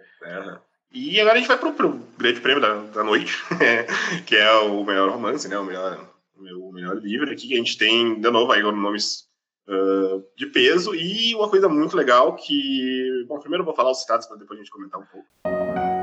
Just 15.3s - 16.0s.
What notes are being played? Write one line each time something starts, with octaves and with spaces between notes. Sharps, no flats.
F#2 D#5
D#5
F#2
F#5